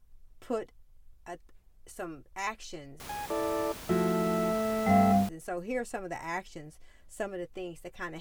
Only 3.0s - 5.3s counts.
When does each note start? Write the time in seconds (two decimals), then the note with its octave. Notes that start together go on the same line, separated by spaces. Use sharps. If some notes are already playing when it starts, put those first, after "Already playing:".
3.09 G#5
3.30 E4 A4 D5
3.89 F3 A3 E4 F#4 E5
4.87 G2 G3 C4 F5